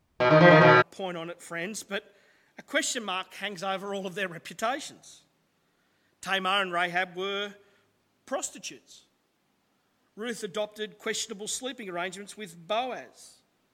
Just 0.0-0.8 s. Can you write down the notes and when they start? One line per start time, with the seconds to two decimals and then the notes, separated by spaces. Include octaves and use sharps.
0.20 B2
0.30 D#3
0.41 F3
0.51 D#3
0.61 B2